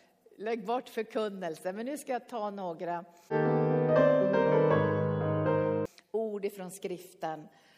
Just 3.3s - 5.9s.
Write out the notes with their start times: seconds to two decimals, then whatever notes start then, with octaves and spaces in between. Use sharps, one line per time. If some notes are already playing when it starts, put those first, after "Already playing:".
Already playing: D#3 A#3 G4 A4
3.45 B3
3.71 B3
3.89 D#5
3.95 C4 C5 D5
4.21 G3
4.33 A#4 C5
4.45 D#3
4.52 A4 B4
4.70 G#2 B4 C#5
4.96 D#3
5.21 G#2
5.45 G#2 A#4 C5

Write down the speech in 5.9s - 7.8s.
ord ifrån skriften.